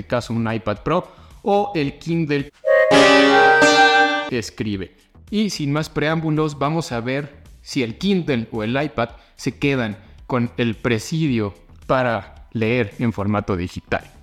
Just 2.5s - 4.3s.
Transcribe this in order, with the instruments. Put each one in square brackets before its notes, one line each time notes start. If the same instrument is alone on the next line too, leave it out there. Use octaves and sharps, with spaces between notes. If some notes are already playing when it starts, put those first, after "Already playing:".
[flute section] C5 C#5 D#5
[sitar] C#3 G#3 C#4 [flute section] G4 D5
[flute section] A#4 G5 G6
[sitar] D4